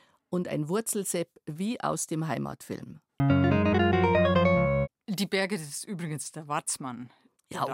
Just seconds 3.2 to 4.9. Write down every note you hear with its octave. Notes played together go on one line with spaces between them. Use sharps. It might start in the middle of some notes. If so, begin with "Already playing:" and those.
Already playing: C#3
F#2 C#4
F4
G#3 D#4
D#4
F#2 F#4
F4
F3 F#4
A#4
F#2 D#5
C#5
F3 C5
C#5
C#2